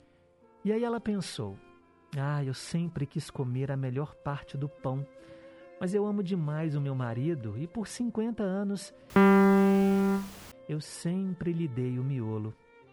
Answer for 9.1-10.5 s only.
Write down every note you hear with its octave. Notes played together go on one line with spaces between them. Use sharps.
G3